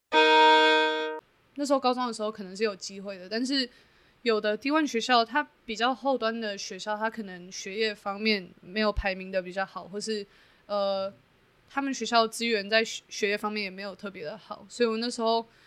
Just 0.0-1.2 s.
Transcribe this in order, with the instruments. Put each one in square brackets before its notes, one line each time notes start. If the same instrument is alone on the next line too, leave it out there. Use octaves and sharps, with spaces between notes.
[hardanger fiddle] D#4 A#4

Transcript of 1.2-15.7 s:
那时候高中的时候可能是有机会的，但是 有的 D one 学校它比较后端的学校，它可能学业方面没有排名的比较好，或是 呃他们学校资源在学学业方面也没有特别的好，所以我那时候